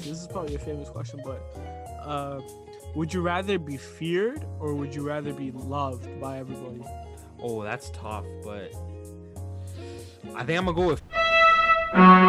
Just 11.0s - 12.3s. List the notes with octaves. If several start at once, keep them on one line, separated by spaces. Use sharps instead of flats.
E5
F#3